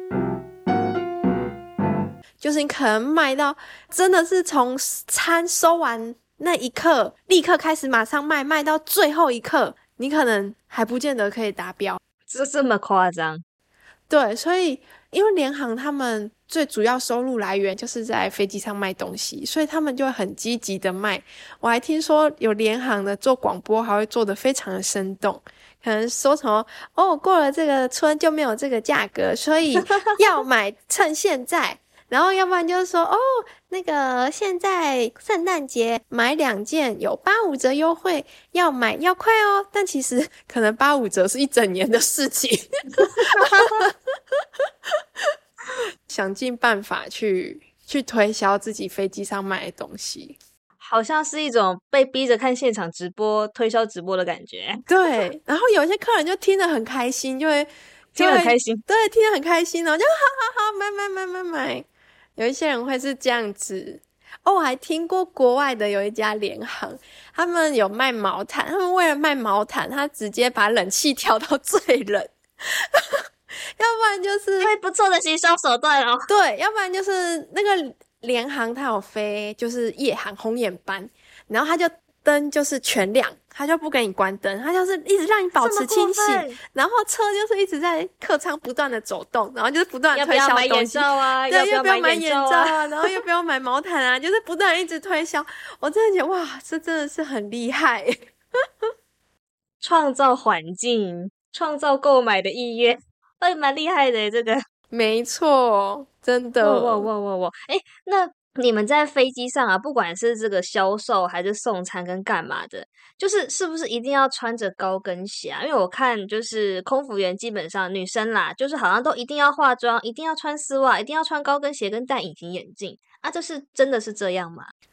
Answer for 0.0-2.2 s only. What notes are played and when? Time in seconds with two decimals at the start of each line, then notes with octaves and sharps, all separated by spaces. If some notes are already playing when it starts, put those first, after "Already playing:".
Already playing: F#4
0.11 C2 C3 F3
0.67 G#1 G#2 F3 A#3 F#4 F#5
0.95 F4 F5
1.24 C#2 B2 G#3
1.79 G#1 G2 D3 F3 A3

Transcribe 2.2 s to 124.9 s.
就是你可能卖到真的是从餐收完。那一刻，立刻开始，马上卖，卖到最后一刻，你可能还不见得可以达标，这这么夸张？对，所以因为联航他们最主要收入来源就是在飞机上卖东西，所以他们就会很积极的卖。我还听说有联航的做广播，还会做的非常的生动，可能说什么哦，过了这个村就没有这个价格，所以要买趁现在。然后，要不然就是说，哦，那个现在圣诞节买两件有八五折优惠，要买要快哦。但其实可能八五折是一整年的事情，想尽办法去去推销自己飞机上卖的东西，好像是一种被逼着看现场直播推销直播的感觉。对，然后有些客人就听得很开心，就会听得很开心，对，听得很开心哦，就好好好买买买买买。有一些人会是这样子哦，我还听过国外的有一家联航，他们有卖毛毯，他们为了卖毛毯，他直接把冷气调到最冷，要不然就是会不错的行销手段哦。对，要不然就是那个联航它有飞就是夜航红眼班，然后他就。灯就是全亮，他就不给你关灯，他就是一直让你保持清醒。然后车就是一直在客舱不断的走动，然后就是不断推销东西啊，对，又不要买眼罩啊？然后又不要买毛毯啊？就是不断一直推销。我真的觉得哇，这真的是很厉害，创造环境，创造购买的意愿，哎，蛮厉害的这个。没错，真的。哇哇哇哇！哎，那。你们在飞机上啊，不管是这个销售还是送餐跟干嘛的，就是是不是一定要穿着高跟鞋啊？因为我看就是空服员基本上女生啦，就是好像都一定要化妆，一定要穿丝袜，一定要穿高跟鞋跟戴隐形眼镜啊，这是真的是这样吗？